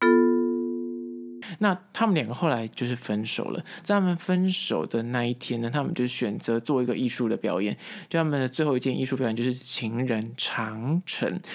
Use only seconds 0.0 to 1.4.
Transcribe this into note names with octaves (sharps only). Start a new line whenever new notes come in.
B3 F4 A4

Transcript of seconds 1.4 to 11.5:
那他们两个后来就是分手了，在他们分手的那一天呢，他们就选择做一个艺术的表演，就他们的最后一件艺术表演就是情人长城，